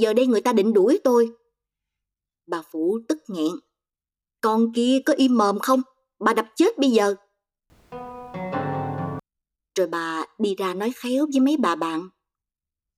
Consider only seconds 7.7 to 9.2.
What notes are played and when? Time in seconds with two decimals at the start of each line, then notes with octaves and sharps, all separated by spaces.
7.92 B3
8.34 F#3
8.52 G#2 D3 C4 D#4 F#4 F#5
8.73 D4 F#4
8.98 F2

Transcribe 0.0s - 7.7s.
giờ đây người ta định đuổi tôi. Bà Phủ tức nghẹn. Con kia có im mồm không? Bà đập chết bây giờ.